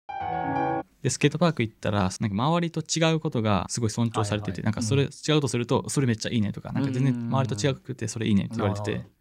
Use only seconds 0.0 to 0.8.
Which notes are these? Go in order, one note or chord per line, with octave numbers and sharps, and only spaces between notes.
G5
E2 F#5
C#5
C#3 E3
G5